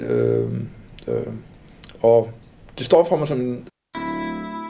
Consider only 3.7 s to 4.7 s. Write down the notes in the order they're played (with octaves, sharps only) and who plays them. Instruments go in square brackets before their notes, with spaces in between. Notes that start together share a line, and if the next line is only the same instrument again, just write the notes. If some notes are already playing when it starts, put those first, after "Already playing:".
[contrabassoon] D1 [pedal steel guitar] E4